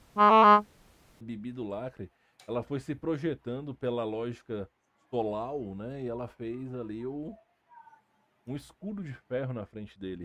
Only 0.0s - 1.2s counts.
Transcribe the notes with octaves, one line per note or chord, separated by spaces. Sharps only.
G#3
A3
G#3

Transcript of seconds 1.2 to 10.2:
Bibi do Lacre, ela foi se projetando pela lógica Solau, né? E ela fez ali o, um escudo de ferro na frente dele,